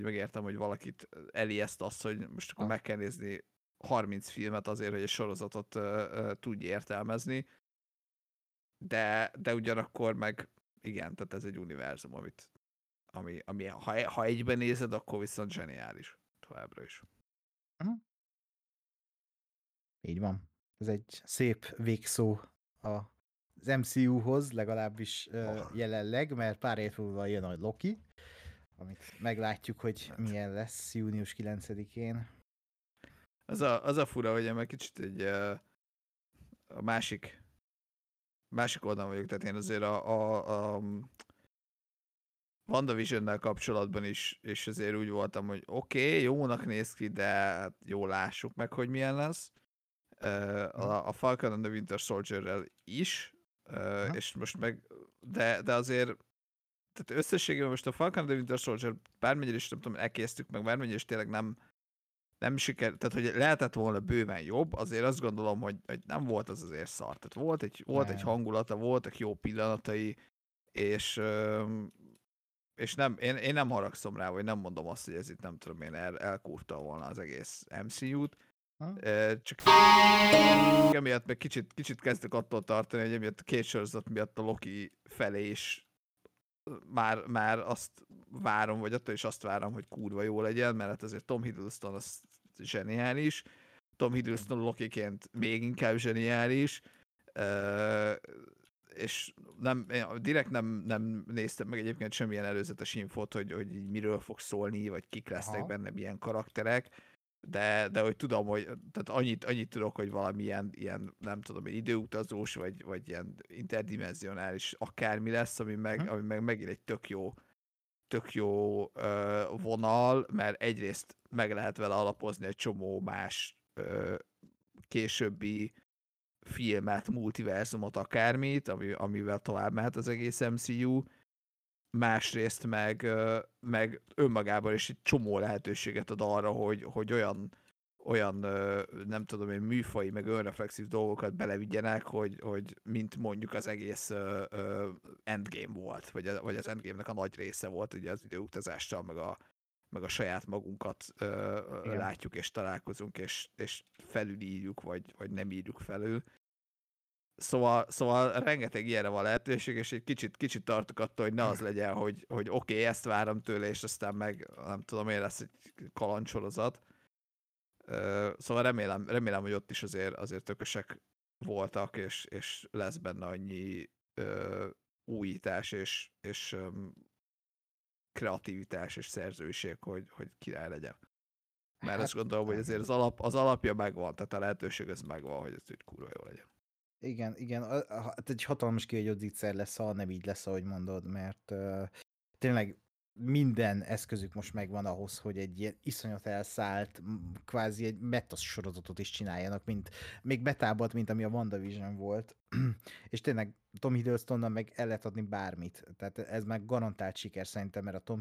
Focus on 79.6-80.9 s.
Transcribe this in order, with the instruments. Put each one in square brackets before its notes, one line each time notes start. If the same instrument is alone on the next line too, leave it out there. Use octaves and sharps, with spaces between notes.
[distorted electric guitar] G#3 [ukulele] G4 A#5 [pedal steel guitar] C#6 D#6
[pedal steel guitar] D3 D#4 [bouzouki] D#5